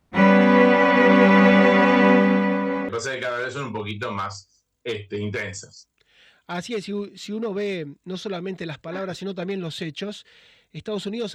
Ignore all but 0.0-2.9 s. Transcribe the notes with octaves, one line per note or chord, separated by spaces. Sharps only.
G3 B3 C#4 B4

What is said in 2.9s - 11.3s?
pasa es que cada vez son un poquito más este, intensas. Así es, si, uno ve no solamente las palabras, sino también los hechos, Estados Unidos